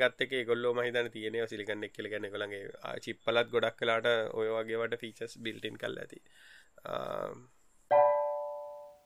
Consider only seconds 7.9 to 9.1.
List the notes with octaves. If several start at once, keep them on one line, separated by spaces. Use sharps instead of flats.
D5 F#5 A5 B5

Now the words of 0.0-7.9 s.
ගත්ත එක ගොල්ලෝ මහිතන තියනව සිලිකන්න එක් කියල ගැන කළගේ චිප්පලත් ගොඩක් කලාට ඔය වගේවට ෆීචස් බිල්ටින් කල් ඇති.